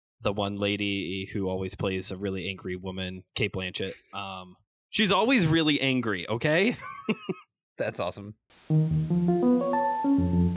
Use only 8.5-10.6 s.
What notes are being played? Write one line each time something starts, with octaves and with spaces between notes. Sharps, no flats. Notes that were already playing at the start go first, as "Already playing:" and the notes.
D#3
D#2
F3
F4
B3
C#5
A5
C#4
F2
F2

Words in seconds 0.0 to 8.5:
the one lady who always plays a really angry woman, Cate Blanchett. Um, she's always really angry, okay? That's awesome.